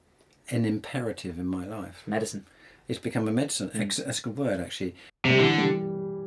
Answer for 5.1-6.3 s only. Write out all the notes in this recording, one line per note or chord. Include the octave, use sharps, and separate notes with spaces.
C3
G3
D3 E3
G3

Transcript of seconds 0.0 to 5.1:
an imperative in my life. Medicine. It's become a medicine. Mm. Ex- That's a good word, actually.